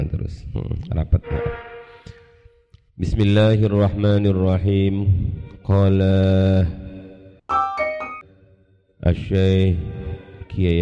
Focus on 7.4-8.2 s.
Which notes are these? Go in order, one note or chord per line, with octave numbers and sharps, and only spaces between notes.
G5 D6 E6
D#5 C#7
D#6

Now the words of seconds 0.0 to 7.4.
terus hmm, rapat ya. Bismillahirrahmanirrahim qala